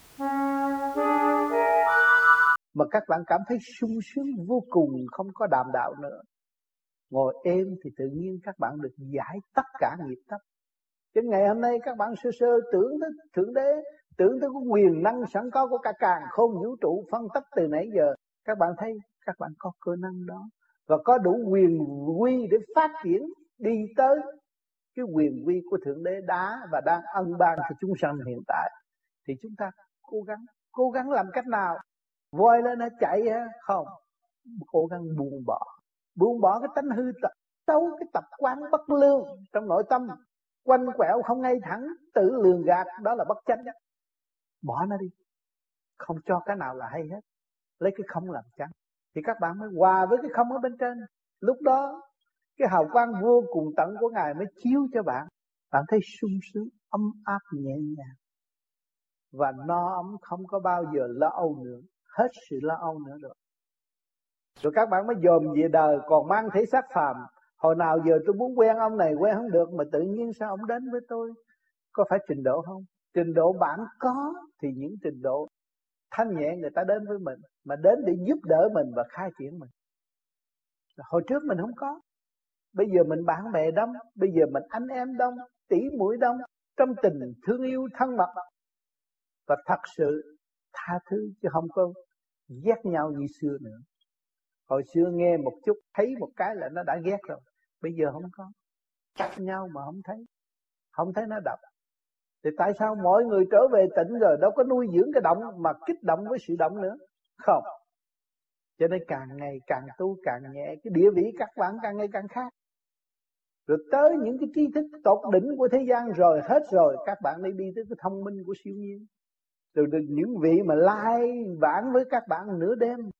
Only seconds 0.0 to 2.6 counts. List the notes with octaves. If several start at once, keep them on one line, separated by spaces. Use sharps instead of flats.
C#4
D4 G#4
A#4 E5 G#5
B5 D6 E6 F#6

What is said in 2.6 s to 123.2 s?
Mà các bạn cảm thấy sung sướng vô cùng, không có đàm đạo nữa. Ngồi êm thì tự nhiên các bạn được giải tất cả nghiệp tất chứ ngày hôm nay các bạn sơ sơ tưởng tới, thượng đế, tưởng tới cái quyền năng sẵn có của cả càng không vũ trụ phân tích từ nãy giờ. Các bạn thấy, các bạn có cơ năng đó. Và có đủ quyền quy để phát triển đi tới cái quyền vi của thượng đế đá và đang ân ban cho chúng sanh hiện tại, thì chúng ta cố gắng cố gắng làm cách nào? Voi lên nó chạy ha không. Cố gắng buông bỏ. Buông bỏ cái tánh hư tập xấu, cái tập quán bất lương trong nội tâm. Quanh quẹo không ngay thẳng, tự lường gạt, đó là bất chánh. Bỏ nó đi. Không cho cái nào là hay hết. Lấy cái không làm chánh. Thì các bạn mới hòa với cái không ở bên trên. Lúc đó cái hào quang vô cùng tận của ngài mới chiếu cho bạn. Bạn thấy sung sướng, ấm áp, nhẹ nhàng. Và no ấm không có bao giờ lo âu nữa. Hết sự lo âu nữa rồi. Rồi các bạn mới dòm về đời, còn mang thể xác phàm. Hồi nào giờ tôi muốn quen ông này quen không được, mà tự nhiên sao ông đến với tôi? Có phải trình độ không? Trình độ bạn có thì những trình độ thanh nhẹ người ta đến với mình, mà đến để giúp đỡ mình và khai triển mình. Hồi trước mình không có bây giờ mình bạn bè đông, bây giờ mình anh em đông, tỷ mũi đông, trong tình thương yêu, thân mật. Và thật sự tha thứ chứ không có ghét nhau như xưa nữa. Hồi xưa nghe một chút, thấy một cái là nó đã ghét rồi. Bây giờ không có. Chặt nhau mà không thấy. Không thấy nó đập thì tại sao mọi người trở về tỉnh rồi đâu có nuôi dưỡng cái động mà kích động với sự động nữa? Không. Cho nên càng ngày càng tu, càng nhẹ, cái địa vị các bạn càng ngày càng khác rồi tới những cái tri thức tột đỉnh của thế gian rồi hết rồi các bạn mới đi tới cái thông minh của siêu nhiên. Rồi, rồi những vị mà lai vãng với các bạn nửa đêm.